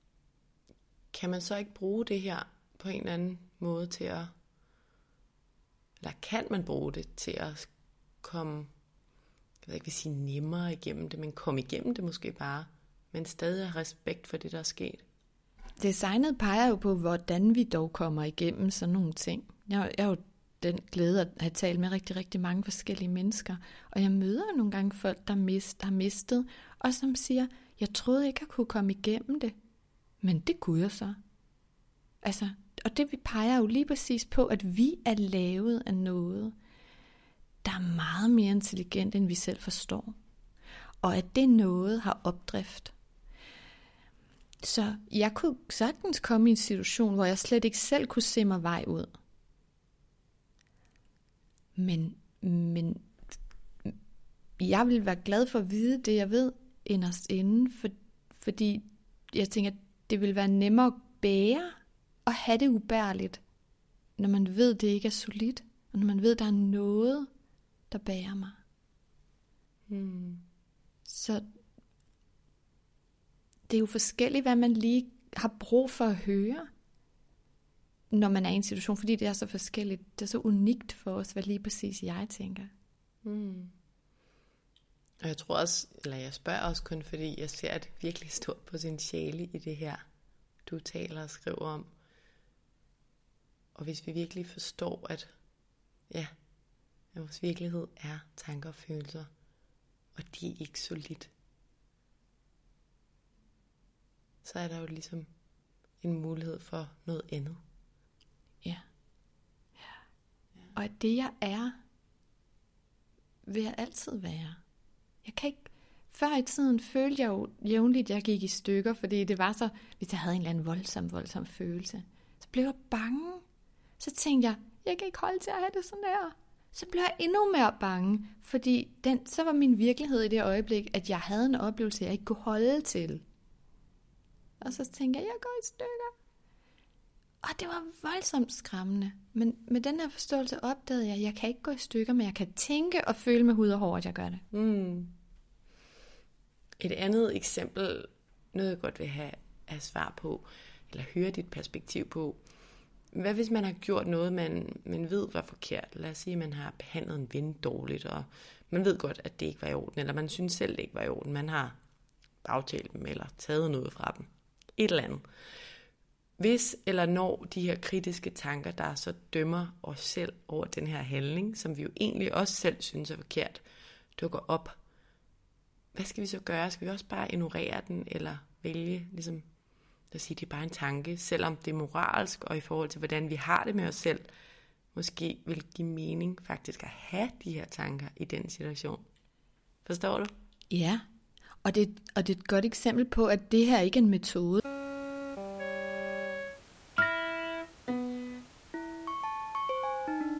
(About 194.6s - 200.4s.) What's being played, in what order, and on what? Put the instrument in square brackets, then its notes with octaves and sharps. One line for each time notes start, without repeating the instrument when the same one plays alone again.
[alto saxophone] C#4
G3
[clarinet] C#5
[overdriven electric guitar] E4 [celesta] F6 A#6
[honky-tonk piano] B3
[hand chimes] E4
C#6
A5
C#6
C5
G#5
D#4
D4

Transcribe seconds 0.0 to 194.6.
kan man så ikke bruge det her på en eller anden måde til at, eller kan man bruge det til at komme, jeg ved ikke, vil sige nemmere igennem det, men komme igennem det måske bare, men stadig have respekt for det, der er sket? Designet peger jo på, hvordan vi dog kommer igennem sådan nogle ting. Jeg, jeg er jo den glæde at have talt med rigtig, rigtig mange forskellige mennesker. Og jeg møder nogle gange folk, der, mist, der har mistet, og som siger, jeg troede ikke, jeg kunne komme igennem det. Men det kunne jeg så. Altså, og det vi peger jo lige præcis på, at vi er lavet af noget, der er meget mere intelligent, end vi selv forstår. Og at det noget har opdrift. Så jeg kunne sagtens komme i en situation, hvor jeg slet ikke selv kunne se mig vej ud. Men, men jeg vil være glad for at vide det, jeg ved inderst inden, for, fordi jeg tænker, det vil være nemmere at bære og have det ubærligt, når man ved, det ikke er solidt, og når man ved, der er noget, der bærer mig. Hmm. Så det er jo forskelligt, hvad man lige har brug for at høre når man er i en situation, fordi det er så forskelligt, det er så unikt for os, hvad lige præcis jeg tænker. Mm. Og jeg tror også, eller jeg spørger også kun, fordi jeg ser et virkelig stort potentiale i det her, du taler og skriver om. Og hvis vi virkelig forstår, at ja, at vores virkelighed er tanker og følelser, og de er ikke solidt, så er der jo ligesom en mulighed for noget andet. Ja. ja. Og at det jeg er, vil jeg altid være. Jeg kan ikke... Før i tiden følte jeg jo jævnligt, at jeg gik i stykker, fordi det var så, hvis jeg havde en eller anden voldsom, voldsom følelse. Så blev jeg bange. Så tænkte jeg, jeg kan ikke holde til at have det sådan der. Så blev jeg endnu mere bange, fordi den, så var min virkelighed i det øjeblik, at jeg havde en oplevelse, jeg ikke kunne holde til. Og så tænkte jeg, jeg går i stykker. Og det var voldsomt skræmmende. Men med den her forståelse opdagede jeg, at jeg kan ikke gå i stykker, men jeg kan tænke og føle med hud og hår, at jeg gør det. Mm. Et andet eksempel, noget jeg godt vil have, have svar på, eller høre dit perspektiv på. Hvad hvis man har gjort noget, man, man ved var forkert? Lad os sige, at man har behandlet en ven dårligt, og man ved godt, at det ikke var i orden, eller man synes selv, det ikke var i orden. Man har bagtalt dem, eller taget noget fra dem. Et eller andet. Hvis eller når de her kritiske tanker, der så dømmer os selv over den her handling, som vi jo egentlig også selv synes er forkert, dukker op, hvad skal vi så gøre? Skal vi også bare ignorere den, eller vælge, ligesom, at sige, det er bare en tanke, selvom det er moralsk, og i forhold til, hvordan vi har det med os selv, måske vil give mening faktisk at have de her tanker i den situation. Forstår du? Ja, og det, og det er et godt eksempel på, at det her ikke er en metode.